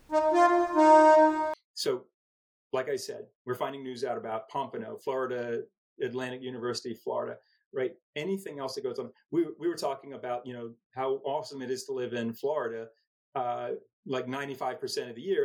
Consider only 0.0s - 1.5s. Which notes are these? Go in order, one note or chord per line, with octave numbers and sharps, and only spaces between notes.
D#4
F4
D#4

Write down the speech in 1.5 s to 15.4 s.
So like I said, we're finding news out about Pompano, Florida Atlantic University, Florida, right? Anything else that goes on. We, we were talking about, you know, how awesome it is to live in Florida, uh, like 95% of the year.